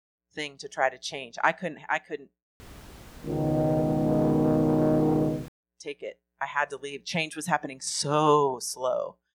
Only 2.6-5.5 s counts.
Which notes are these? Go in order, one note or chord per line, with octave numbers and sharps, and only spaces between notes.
C#2 B2 D#3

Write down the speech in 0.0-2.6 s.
thing to try to change. I couldn't I couldn't